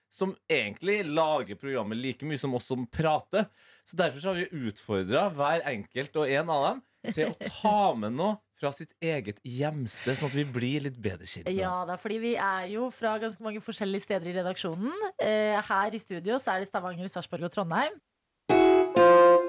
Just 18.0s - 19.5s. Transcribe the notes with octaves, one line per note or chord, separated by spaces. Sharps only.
E4 F#4 G#4
F4 C5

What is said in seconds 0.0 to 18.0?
som egentlig lager programmet like mye som oss som prater. Så derfor så har vi utfordra hver enkelt og en av dem til å ta med noe fra sitt eget hjemsted, sånn at vi blir litt bedre kjent. Ja da, fordi vi er jo fra ganske mange forskjellige steder i redaksjonen. Eh, her i studio så er det Stavanger, Sarpsborg og Trondheim.